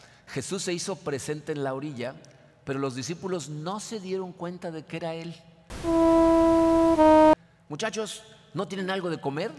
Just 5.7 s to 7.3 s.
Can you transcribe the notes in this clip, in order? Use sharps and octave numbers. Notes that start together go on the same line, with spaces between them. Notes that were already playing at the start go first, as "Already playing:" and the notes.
E4
D#4